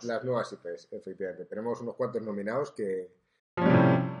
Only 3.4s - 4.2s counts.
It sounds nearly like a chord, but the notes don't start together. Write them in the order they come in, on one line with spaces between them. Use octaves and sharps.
F3 C#4 G3 C3 A2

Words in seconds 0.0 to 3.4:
las nuevas IPs, efectivamente. Tenemos unos cuantos nominados que,